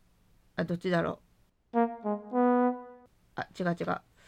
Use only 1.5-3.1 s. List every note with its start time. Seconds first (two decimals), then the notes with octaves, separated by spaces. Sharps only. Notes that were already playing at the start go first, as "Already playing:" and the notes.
1.75 A#3
2.05 G#3
2.34 B3